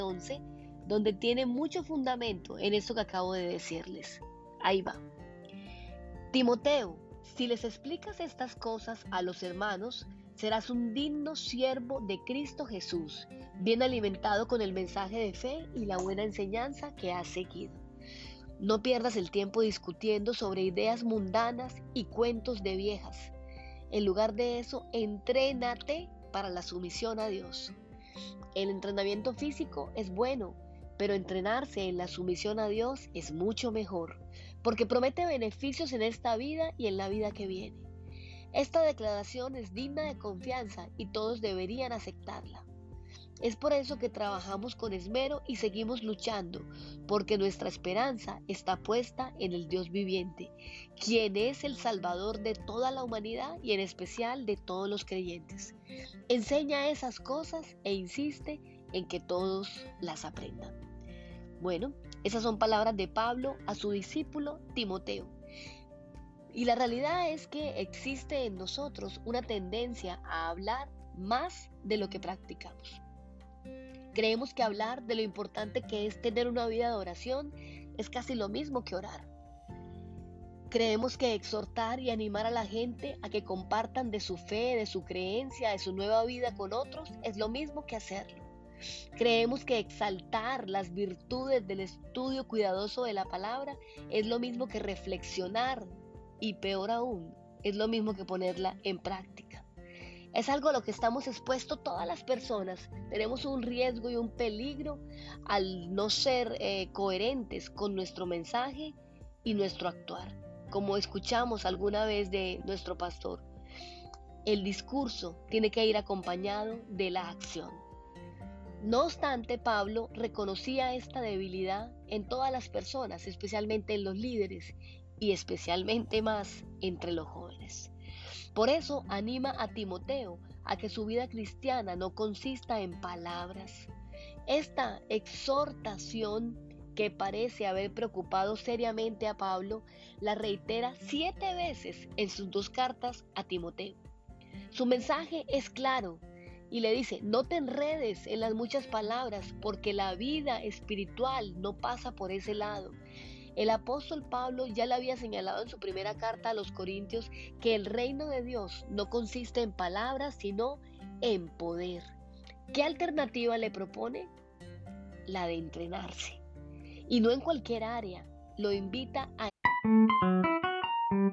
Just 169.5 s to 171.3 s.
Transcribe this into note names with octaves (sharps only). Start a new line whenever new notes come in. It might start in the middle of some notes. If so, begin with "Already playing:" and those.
B5
A3
C6
F#3
E4
F#4
A#5
G3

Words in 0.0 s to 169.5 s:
11, donde tiene mucho fundamento en esto que acabo de decirles. Ahí va. Timoteo, si les explicas estas cosas a los hermanos, serás un digno siervo de Cristo Jesús, bien alimentado con el mensaje de fe y la buena enseñanza que has seguido. No pierdas el tiempo discutiendo sobre ideas mundanas y cuentos de viejas. En lugar de eso, entrénate para la sumisión a Dios. El entrenamiento físico es bueno, pero entrenarse en la sumisión a Dios es mucho mejor, porque promete beneficios en esta vida y en la vida que viene. Esta declaración es digna de confianza y todos deberían aceptarla. Es por eso que trabajamos con esmero y seguimos luchando, porque nuestra esperanza está puesta en el Dios viviente, quien es el Salvador de toda la humanidad y en especial de todos los creyentes. Enseña esas cosas e insiste en que todos las aprendan. Bueno, esas son palabras de Pablo a su discípulo Timoteo. Y la realidad es que existe en nosotros una tendencia a hablar más de lo que practicamos. Creemos que hablar de lo importante que es tener una vida de oración es casi lo mismo que orar. Creemos que exhortar y animar a la gente a que compartan de su fe, de su creencia, de su nueva vida con otros es lo mismo que hacerlo. Creemos que exaltar las virtudes del estudio cuidadoso de la palabra es lo mismo que reflexionar y peor aún, es lo mismo que ponerla en práctica. Es algo a lo que estamos expuestos todas las personas. Tenemos un riesgo y un peligro al no ser eh, coherentes con nuestro mensaje y nuestro actuar. Como escuchamos alguna vez de nuestro pastor, el discurso tiene que ir acompañado de la acción. No obstante, Pablo reconocía esta debilidad en todas las personas, especialmente en los líderes, y especialmente más entre los jóvenes. Por eso anima a Timoteo a que su vida cristiana no consista en palabras. Esta exhortación que parece haber preocupado seriamente a Pablo, la reitera siete veces en sus dos cartas a Timoteo. Su mensaje es claro y le dice, no te enredes en las muchas palabras porque la vida espiritual no pasa por ese lado. El apóstol Pablo ya le había señalado en su primera carta a los Corintios que el reino de Dios no consiste en palabras, sino en poder. ¿Qué alternativa le propone? La de entrenarse. Y no en cualquier área, lo invita a